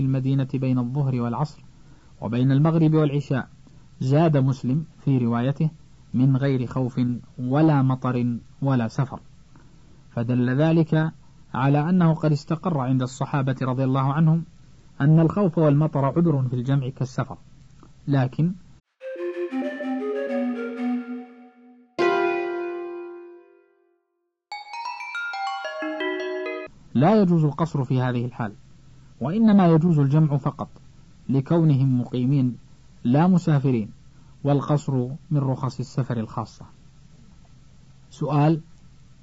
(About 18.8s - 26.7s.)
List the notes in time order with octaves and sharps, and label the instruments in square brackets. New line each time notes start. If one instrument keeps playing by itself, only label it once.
[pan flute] C5
F4
F4
C4
D5
C4
G#4
C#5
B3
A#4
B3
[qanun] F4 G4 B4
[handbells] G#5
A#5
B5
D7
F6
G5
C#6
D#5
D#4
F#4
D#5
A#4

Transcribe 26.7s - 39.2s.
لا يجوز القصر في هذه الحال وإنما يجوز الجمع فقط لكونهم مقيمين لا مسافرين والقصر من رخص السفر الخاصة. سؤال